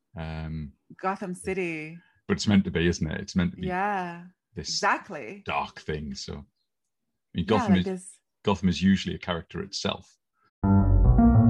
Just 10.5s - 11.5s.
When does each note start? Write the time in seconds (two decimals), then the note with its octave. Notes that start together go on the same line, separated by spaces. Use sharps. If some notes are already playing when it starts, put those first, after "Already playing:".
10.64 G2
10.80 F#1
11.04 B1
11.18 A#3
11.35 A2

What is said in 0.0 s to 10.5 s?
Um, gotham city but it's meant to be, isn't it? It's meant to be yeah this exactly dark thing. So, I mean, yeah, Gotham like is this Gotham is usually a character itself